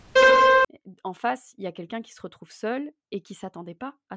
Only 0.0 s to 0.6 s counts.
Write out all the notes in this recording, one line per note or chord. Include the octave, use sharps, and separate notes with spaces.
C5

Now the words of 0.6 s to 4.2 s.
En face, il y a quelqu'un qui se retrouve seul et qui s'attendait pas à